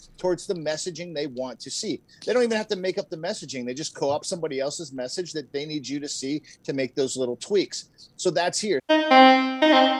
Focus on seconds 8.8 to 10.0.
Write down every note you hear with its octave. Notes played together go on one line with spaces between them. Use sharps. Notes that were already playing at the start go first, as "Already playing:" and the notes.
D#4
C4
D#4
C4